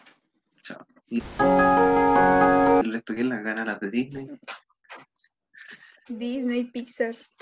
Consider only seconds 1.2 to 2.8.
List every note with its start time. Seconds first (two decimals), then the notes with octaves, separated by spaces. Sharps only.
1.39 C#3 F#3 C#4 G#4
1.59 G#4
1.77 A#4
1.96 G#4
2.15 C#3 F#3 C#4 F#4
2.41 G#4
2.66 A#4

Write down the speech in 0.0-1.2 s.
Chao. Y